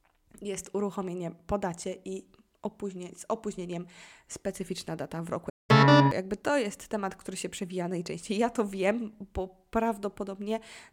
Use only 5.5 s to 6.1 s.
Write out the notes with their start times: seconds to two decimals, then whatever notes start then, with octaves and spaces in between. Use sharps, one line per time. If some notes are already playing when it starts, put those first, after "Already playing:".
5.70 C#3 A3
5.88 D4